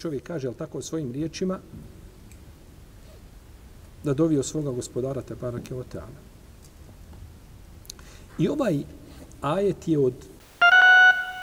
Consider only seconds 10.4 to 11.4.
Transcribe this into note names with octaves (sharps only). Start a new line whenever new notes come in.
F5
F#5
F#5